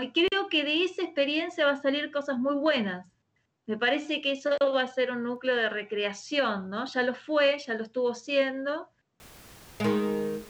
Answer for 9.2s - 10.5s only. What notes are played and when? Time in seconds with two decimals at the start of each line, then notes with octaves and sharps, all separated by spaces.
9.80 D#3 G#3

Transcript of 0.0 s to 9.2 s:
Y creo que de esa experiencia va a salir cosas muy buenas. Me parece que eso va a ser un núcleo de recreación, ¿no? Ya lo fue, ya lo estuvo siendo,